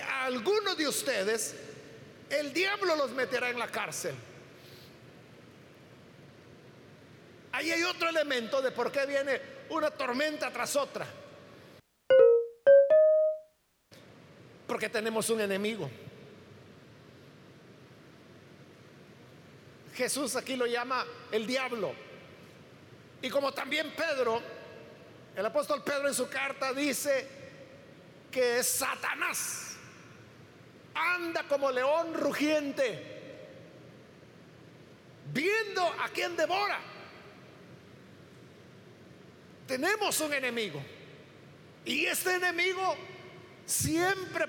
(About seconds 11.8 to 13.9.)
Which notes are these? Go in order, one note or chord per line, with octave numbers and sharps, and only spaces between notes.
C5
A#4
C#5
D#5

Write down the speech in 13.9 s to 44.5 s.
Porque tenemos un enemigo. Jesús aquí lo llama el diablo. Y como también Pedro, el apóstol Pedro en su carta dice que es Satanás. Anda como león rugiente viendo a quien devora. Tenemos un enemigo. Y este enemigo siempre